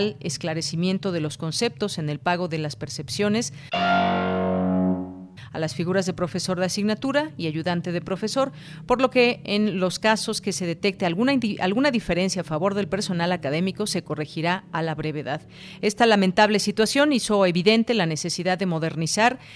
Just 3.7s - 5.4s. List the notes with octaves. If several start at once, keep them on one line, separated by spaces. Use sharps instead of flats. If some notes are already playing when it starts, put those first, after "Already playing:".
F#2 F5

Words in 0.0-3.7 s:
esclarecimiento de los conceptos en el pago de las percepciones